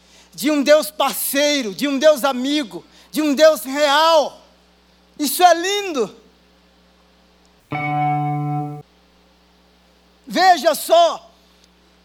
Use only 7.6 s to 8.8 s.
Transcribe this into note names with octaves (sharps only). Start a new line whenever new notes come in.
D3 F#5